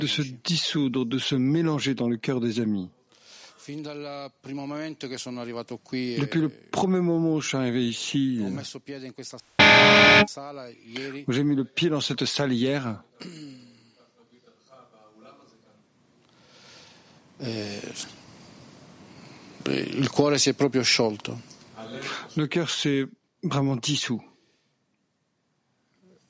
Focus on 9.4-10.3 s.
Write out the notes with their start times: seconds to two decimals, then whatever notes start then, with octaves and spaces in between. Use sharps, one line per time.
9.60 G#3 D4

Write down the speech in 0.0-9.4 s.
de se dissoudre, de se mélanger dans le cœur des amis. Depuis le premier moment où je suis arrivé ici,